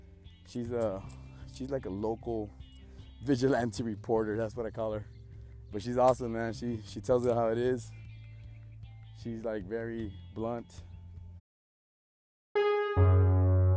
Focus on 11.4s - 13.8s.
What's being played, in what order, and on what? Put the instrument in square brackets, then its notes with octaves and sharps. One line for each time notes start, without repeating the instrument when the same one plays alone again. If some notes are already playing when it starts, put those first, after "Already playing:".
[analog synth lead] G#4
F#2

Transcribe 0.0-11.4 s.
she's a she's like a local vigilante reporter. That's what I call her. But she's awesome, man. She she tells it how it is. She's like very blunt.